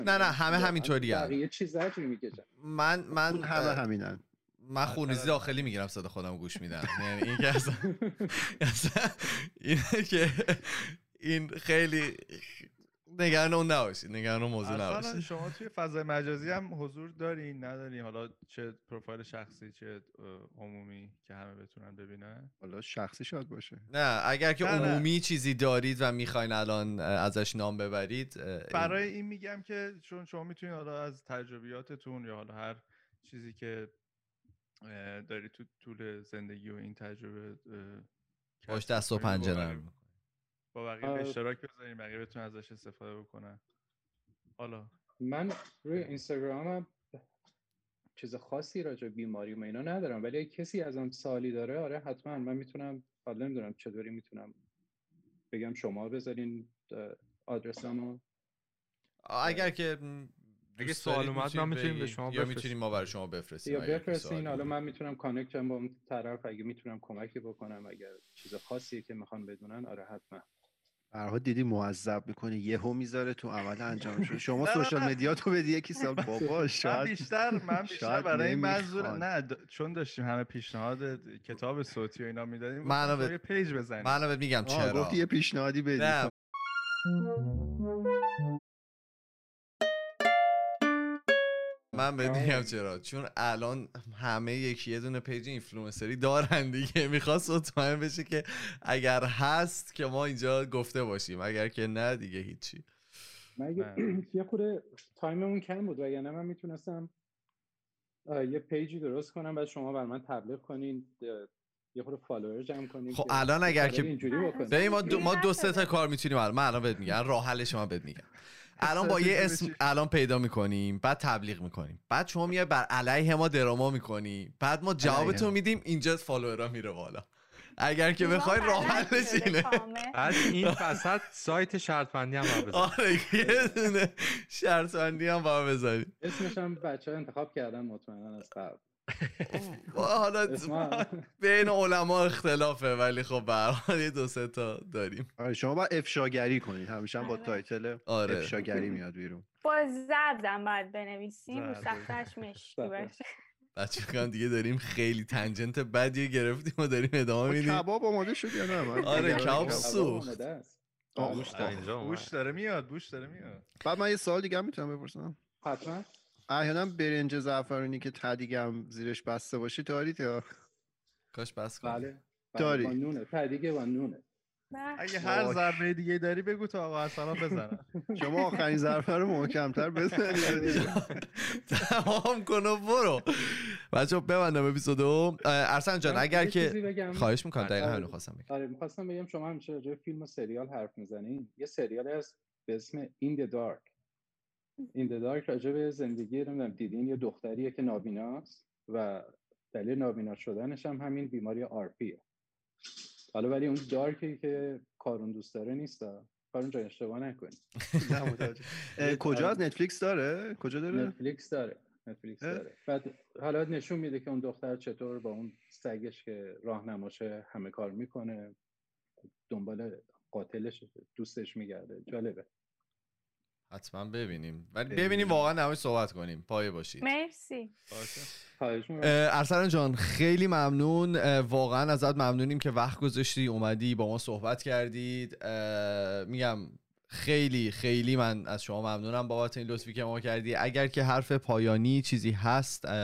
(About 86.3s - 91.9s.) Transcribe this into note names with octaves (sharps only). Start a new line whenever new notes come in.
C#6
F6
F6
F3
A#3
B2
D2
D2
G#3
B4
A5
D3
D#5
D5 F5
D4 D5
C#5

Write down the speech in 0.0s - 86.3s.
نه، نه، همه واقعا همینطوری هم. بقیه چیز زجر می‌کشن؟ من من همه همینن. من خونریزی داخلی می‌گیرم صدا خودم رو گوش میدم. یعنی این که اصلا اینه که این خیلی نگران اون نباشید نگران اون موضوع اصلا نباشید. شما توی فضای مجازی هم حضور دارین ندارین؟ حالا چه پروفایل شخصی چه عمومی که همه بتونن ببینن؟ حالا شخصی شاید باشه. نه اگر که نه، نه. عمومی چیزی دارید و می‌خواین الان ازش نام ببرید برای این میگم که چون شما می‌تونید حالا از تجربیاتتون یا حالا هر چیزی که داری تو طول زندگی و این تجربه باش دست و پنجه با نرم. با بقیه به آه. اشتراک بذارین بقیه بتونن ازش استفاده بکنن. حالا. من روی اینستاگرامم چیز خاصی راجع به بیماری و اینا ندارم ولی اگه کسی ازم سوالی داره آره حتما. من می‌تونم حالا نمی‌دونم چطوری می‌تونم بگم شما بذارین آدرسمو اگر که اگه سوال اومد، ما می‌تونیم به. شما یا بفرستیم. می‌تونیم ما برای شما بفرستیم یا بفرستین حالا. من می‌تونم کانکت با اون طرف اگه می‌تونم کمکی بکنم اگر چیز خاصیه که می‌خوان بدونن آره حتما برها دیدی معذب می‌کنه یهو می‌ذاره تو عمل انجام شد شما سوشال. مدیا تو بدی یکی سال بابا من شاید بیشتر من بیشتر شاید برای این منظور. نه د- چون داشتیم همه پیشنهاد کتاب صوتی و اینا می‌دادیم منو گفتم به- پیج بزنیم من بهت میگم آه، چرا گفتی یه پیشنهادی بدی نه خب.